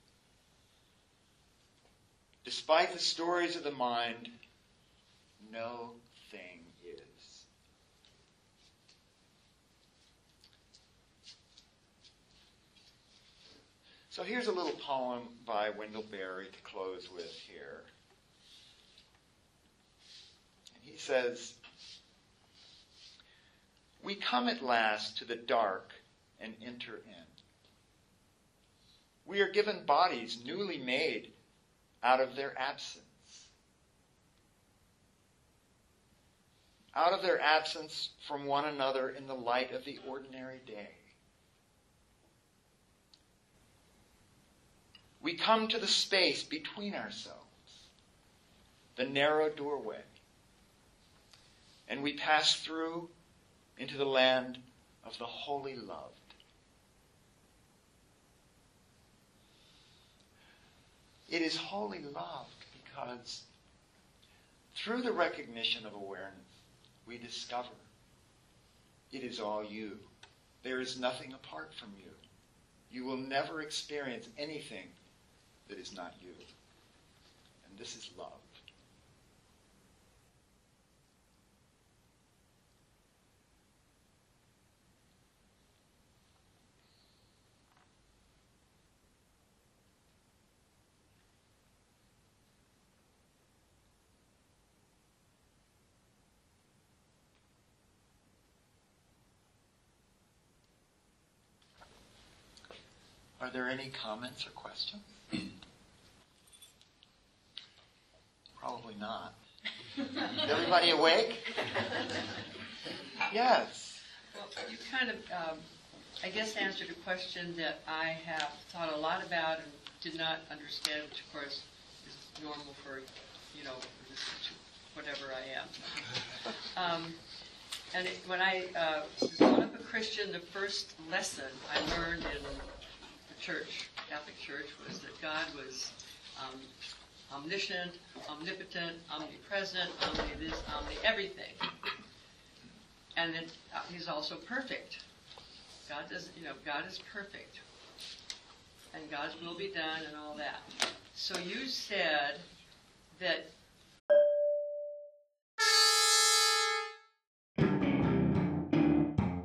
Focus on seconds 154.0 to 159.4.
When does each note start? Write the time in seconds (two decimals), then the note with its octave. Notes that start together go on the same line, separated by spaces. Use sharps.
154.10 D5
155.61 G#4 A4
157.58 D3 F#3 G3
157.80 E1 C2 D3 C#4
158.02 D#2 C3 E3 G3
158.35 F2 D3 F3
158.73 D1 D#2 E3 D4
159.18 F2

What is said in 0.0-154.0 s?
Despite the stories of the mind, no thing is. So here's a little poem by Wendell Berry to close with here. And he says, We come at last to the dark and enter in. We are given bodies newly made out of their absence. Out of their absence from one another in the light of the ordinary day. We come to the space between ourselves, the narrow doorway, and we pass through into the land of the wholly loved. It is wholly loved because through the recognition of awareness, we discover it is all you. There is nothing apart from you. You will never experience anything that is not you. And this is love. Are there any comments or questions? Probably not. Everybody awake? Yes. Well, you kind of, um, I guess, answered a question that I have thought a lot about and did not understand, which of course is normal for, you know, whatever I am. Um, and it, when I uh, was up a Christian, the first lesson I learned in the church, Catholic Church, was that God was um, omniscient, omnipotent, omnipresent, omni this, omni everything. And then uh, he's also perfect. God does, you know, God is perfect. And God's will be done and all that. So you said that